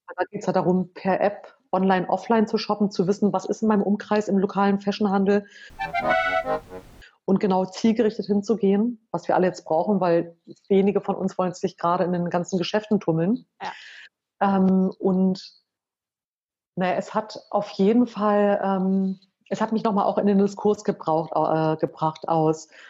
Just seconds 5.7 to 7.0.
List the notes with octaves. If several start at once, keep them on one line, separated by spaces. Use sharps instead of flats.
E2 G5 A5
F5 G5
C#3 E3 G#3 B3
E5 F#5
F#2
D#3 G#3 C4
F#2